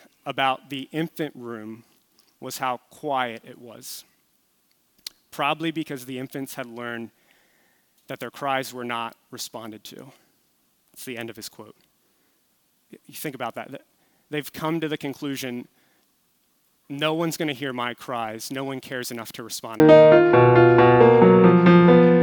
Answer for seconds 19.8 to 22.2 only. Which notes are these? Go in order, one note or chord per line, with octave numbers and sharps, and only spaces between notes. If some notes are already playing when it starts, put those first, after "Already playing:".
Already playing: D#3 A#3
D#4
F4
B2
F4
B2
A#3
F#3
F3
F3
B3